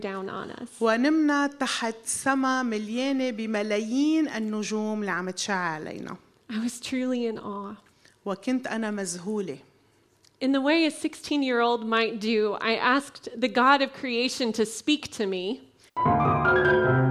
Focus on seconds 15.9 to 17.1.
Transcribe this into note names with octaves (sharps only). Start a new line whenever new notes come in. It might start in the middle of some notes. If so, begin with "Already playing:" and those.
B5
D#2 C6
D6
D#2 D#6
D2 F6
G#6
D2 G6
C3